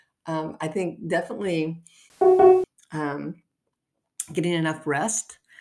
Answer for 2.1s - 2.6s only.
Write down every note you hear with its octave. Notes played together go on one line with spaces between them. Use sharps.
F#4
F#4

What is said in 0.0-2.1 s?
Um, i think definitely